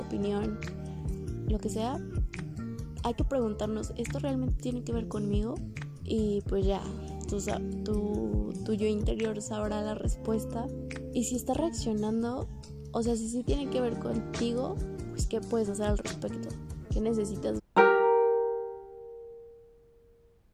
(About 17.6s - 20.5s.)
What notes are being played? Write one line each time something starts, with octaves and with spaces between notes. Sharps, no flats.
G4 A#4 A#5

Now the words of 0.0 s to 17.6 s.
opinión, lo que sea, hay que preguntarnos, ¿esto realmente tiene que ver conmigo? Y pues ya, tu, tu, tu yo interior sabrá la respuesta. Y si está reaccionando, o sea, si sí tiene que ver contigo, pues ¿qué puedes hacer al respecto? ¿Qué necesitas